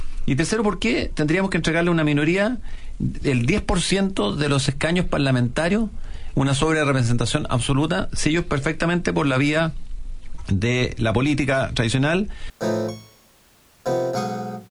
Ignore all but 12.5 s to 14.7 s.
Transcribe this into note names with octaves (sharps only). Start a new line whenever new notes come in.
A2 E3 F3 A3 D#4
C#6
C3 D#3 F3 B3
B1 G#2 F5 F#5 C#6 D#6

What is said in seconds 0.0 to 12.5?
Y tercero, ¿por qué tendríamos que entregarle una minoría el 10% de los escaños parlamentarios, una sobre representación absoluta, si ellos perfectamente por la vía de la política tradicional,